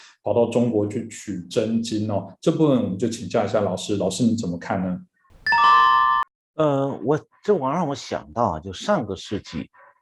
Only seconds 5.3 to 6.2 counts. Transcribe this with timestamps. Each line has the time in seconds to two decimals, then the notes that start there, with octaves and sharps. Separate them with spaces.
5.47 A6
5.52 A#5
5.58 D6
5.64 C6